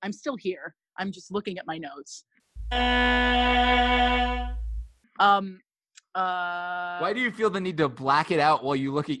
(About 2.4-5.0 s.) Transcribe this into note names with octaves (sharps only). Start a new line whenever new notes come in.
A1
B3